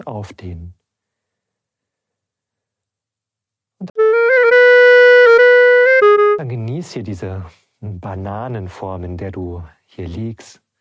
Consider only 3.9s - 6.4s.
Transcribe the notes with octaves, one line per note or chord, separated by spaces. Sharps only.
A4
A#4
C5
B4
A#4
B4
A#4
B4
C5
G#4
G#4